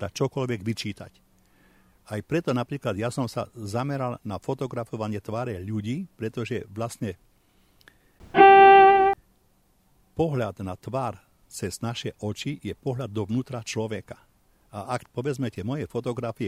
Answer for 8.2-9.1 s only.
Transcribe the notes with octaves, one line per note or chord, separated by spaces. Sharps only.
G4